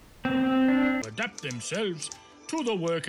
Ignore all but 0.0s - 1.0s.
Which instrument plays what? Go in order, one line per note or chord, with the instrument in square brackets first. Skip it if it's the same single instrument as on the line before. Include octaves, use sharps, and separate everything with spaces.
[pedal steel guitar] C4
C4
D4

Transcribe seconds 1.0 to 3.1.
adapt themselves to the work